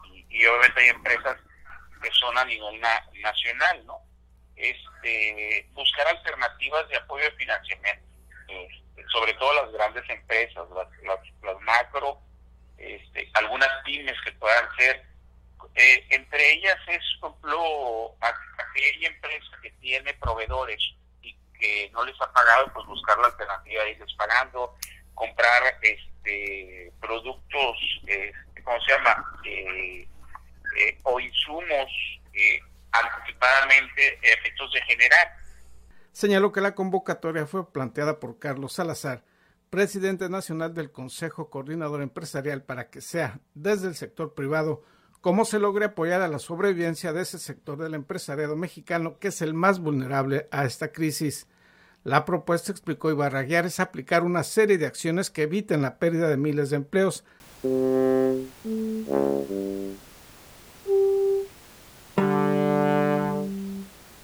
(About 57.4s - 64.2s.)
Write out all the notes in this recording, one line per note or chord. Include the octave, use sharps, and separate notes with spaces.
C3
A3
C#2
G2
G4
D3 G3